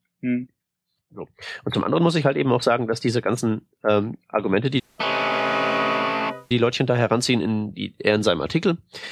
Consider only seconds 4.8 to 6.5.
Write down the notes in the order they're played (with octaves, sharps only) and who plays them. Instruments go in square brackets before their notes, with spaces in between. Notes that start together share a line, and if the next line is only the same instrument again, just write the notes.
[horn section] C3 B4 D#5 [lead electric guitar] A3 C#4